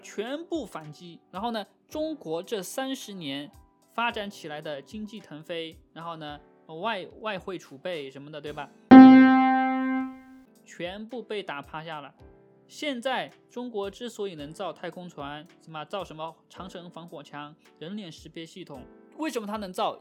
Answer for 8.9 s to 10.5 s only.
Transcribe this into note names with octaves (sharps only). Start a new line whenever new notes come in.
C4